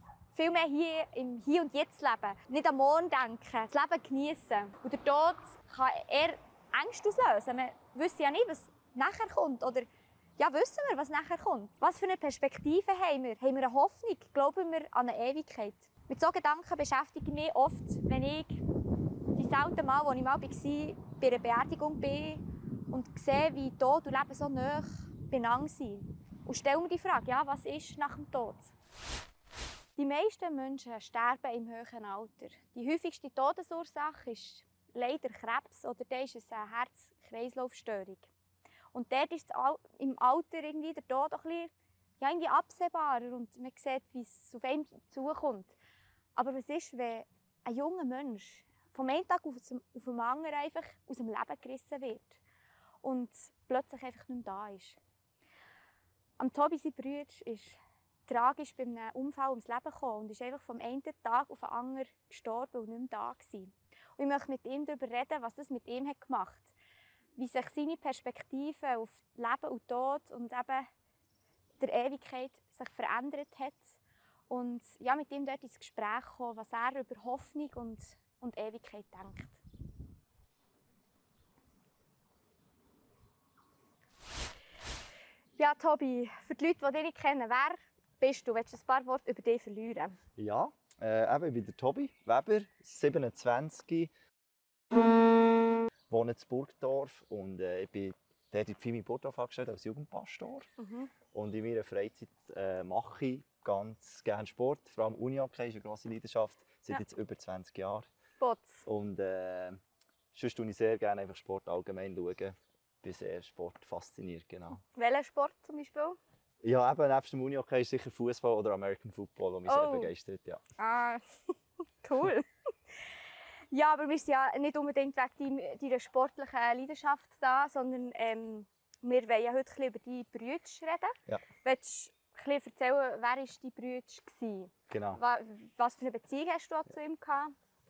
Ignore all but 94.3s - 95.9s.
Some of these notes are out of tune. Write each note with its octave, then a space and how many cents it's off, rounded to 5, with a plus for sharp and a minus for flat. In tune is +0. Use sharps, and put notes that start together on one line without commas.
A#3 -35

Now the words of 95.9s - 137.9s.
wohne in Burgdorf und äh, ich bin dort in Pfimi Burgdorf angestellt als Jugendpastor. Mhm. Und in meiner Freizeit äh, mache ich ganz gerne Sport, vor allem Unihockey ist eine grosse Leidenschaft, seit ja. jetzt über 20 Jahren. Bots. Und äh, sonst schaue ich sehr gerne einfach Sport allgemein. Schauen. Ich bin sehr sportfasziniert, genau. Welcher Sport zum Beispiel? Ja, eben, nebst dem Unihockey ist sicher Fußball oder American Football, was mich oh. sehr begeistert. Ja. Ah, cool. Ja, aber wir sind ja nicht unbedingt wegen deiner sportlichen Leidenschaft da, sondern ähm, wir wollen ja heute ein über deine Brüder reden. Ja. Willst du ein erzählen, wer war dein Brüder? Genau. Was für eine Beziehung hast du zu ihm gehabt?